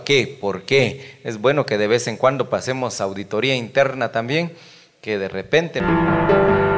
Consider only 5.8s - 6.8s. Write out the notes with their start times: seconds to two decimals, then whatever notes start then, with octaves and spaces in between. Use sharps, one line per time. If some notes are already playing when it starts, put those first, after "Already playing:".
Already playing: G2 F3
5.88 E3
6.08 G1
6.29 G3
6.48 G2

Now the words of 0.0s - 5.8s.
qué? ¿Por qué? Es bueno que de vez en cuando pasemos auditoría interna también, que de repente